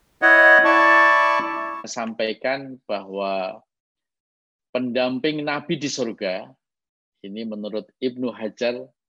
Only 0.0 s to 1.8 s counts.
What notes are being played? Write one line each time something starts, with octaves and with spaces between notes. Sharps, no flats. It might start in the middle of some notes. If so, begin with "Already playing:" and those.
E4 C#5 D#5 F#5
E4 D5 A5 C#6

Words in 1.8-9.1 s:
sampaikan bahwa pendamping Nabi di surga, ini menurut Ibnu Hajar